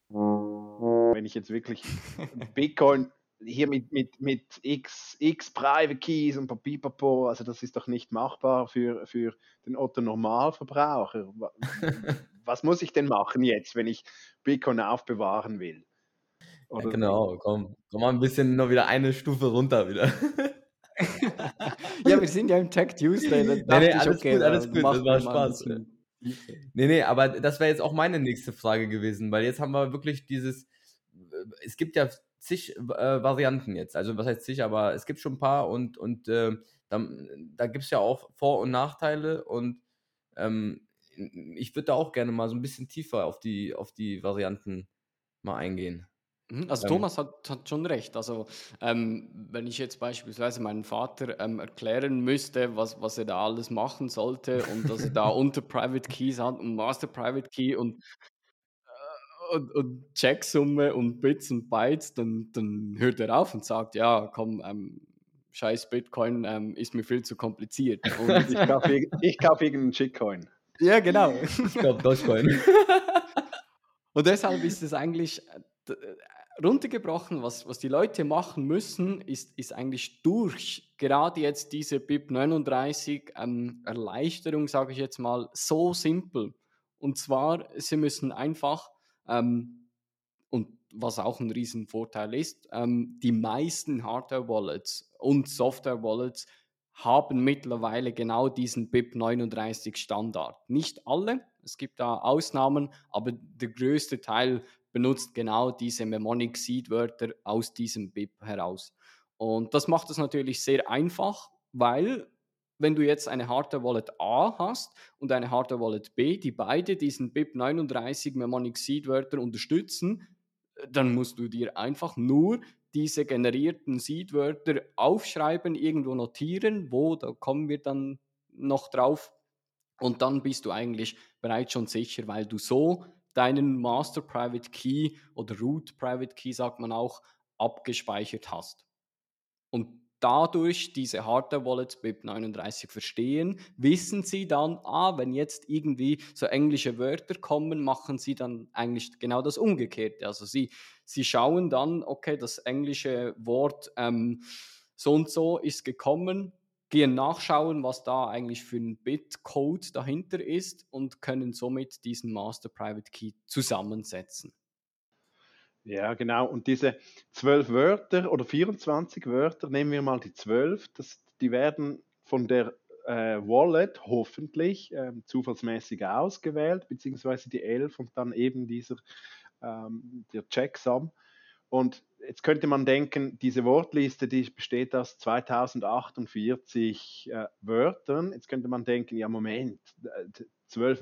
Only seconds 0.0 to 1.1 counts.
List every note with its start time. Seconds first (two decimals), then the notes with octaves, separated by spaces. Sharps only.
0.13 G#2
0.81 A#2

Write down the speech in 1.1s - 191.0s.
wenn ich jetzt wirklich Bitcoin hier mit, mit, mit X, X Private Keys und Papipapo, also das ist doch nicht machbar für, für den Otto Normalverbraucher. Wa- Was muss ich denn machen jetzt, wenn ich Bitcoin aufbewahren will? Ja, genau, komm, komm mal ein bisschen noch wieder eine Stufe runter wieder. Ja, wir sind ja im Tech Tuesday. da Nee, nee, ich, alles gut, alles gut, das war Spaß. Nee, nee, aber das wäre jetzt auch meine nächste Frage gewesen, weil jetzt haben wir wirklich dieses, äh, es gibt ja zig äh, Varianten jetzt, also was heißt zig, aber es gibt schon ein paar und, und äh, da, da gibt es ja auch Vor- und Nachteile und ähm, ich würde da auch gerne mal so ein bisschen tiefer auf die, auf die Varianten mal eingehen. Mhm, Also Ähm. Thomas hat, hat schon recht. Also ähm, wenn ich jetzt beispielsweise meinem Vater ähm, erklären müsste, was, was er da alles machen sollte und dass er da unter Private Keys hat und Master Private Key und, und, und Checksumme und Bits und Bytes, dann, dann hört er auf und sagt, ja, komm, ähm, scheiß Bitcoin ähm, ist mir viel zu kompliziert. Und Ich kaufe ich kaufe irgendeinen Shitcoin. ja, genau. Ich glaube, Dogecoin. Und deshalb ist es eigentlich runtergebrochen, was, was die Leute machen müssen, ist, ist eigentlich durch gerade jetzt diese BIP 39 ähm, Erleichterung, sage ich jetzt mal, so simpel. Und zwar, sie müssen einfach, ähm, und was auch ein Riesenvorteil ist, ähm, die meisten Hardware-Wallets und Software-Wallets haben mittlerweile genau diesen BIP 39 Standard. Nicht alle, es gibt da Ausnahmen, aber der größte Teil benutzt genau diese Mnemonic Seed Wörter aus diesem BIP heraus. Und das macht es natürlich sehr einfach, weil wenn du jetzt eine Hardware Wallet A hast und eine Hardware Wallet B, die beide diesen BIP 39 Mnemonic Seed Wörter unterstützen, dann musst du dir einfach nur diese generierten Seed-Wörter aufschreiben, irgendwo notieren, wo, da kommen wir dann noch drauf. Und dann bist du eigentlich bereits schon sicher, weil du so deinen Master Private Key oder Root Private Key, sagt man auch, abgespeichert hast. Und dadurch diese Hardware Wallets BIP 39 verstehen, wissen sie dann, ah, wenn jetzt irgendwie so englische Wörter kommen, machen sie dann eigentlich genau das Umgekehrte. Also sie, sie schauen dann, okay, das englische Wort ähm, so und so ist gekommen, gehen nachschauen, was da eigentlich für ein Bitcode dahinter ist und können somit diesen Master Private Key zusammensetzen. Ja, genau. Und diese zwölf Wörter oder 24 Wörter, nehmen wir mal die zwölf, die werden von der äh, Wallet hoffentlich ähm, zufallsmäßig ausgewählt, beziehungsweise die elf und dann eben dieser ähm, der Checksum. Und jetzt könnte man denken, diese Wortliste, die besteht aus 2048 äh, Wörtern. Jetzt könnte man denken, ja Moment, äh, zwölf